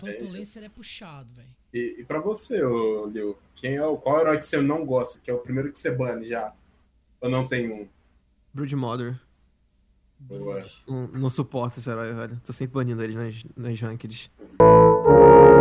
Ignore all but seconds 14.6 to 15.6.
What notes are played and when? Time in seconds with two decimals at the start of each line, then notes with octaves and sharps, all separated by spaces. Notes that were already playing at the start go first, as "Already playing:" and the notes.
Already playing: A1 A2 E3 A4 B4
15.05 D2 C#3 F3 G#4 A#4